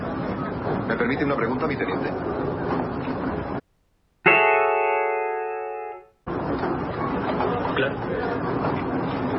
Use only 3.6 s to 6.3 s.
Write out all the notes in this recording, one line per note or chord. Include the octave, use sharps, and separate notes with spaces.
F#4 G#4 A4 C#5 E5